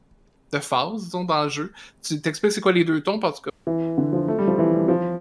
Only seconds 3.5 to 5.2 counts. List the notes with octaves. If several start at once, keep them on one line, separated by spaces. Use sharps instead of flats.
E3
D3
F3
A3
G3
F3
E3
G3
F3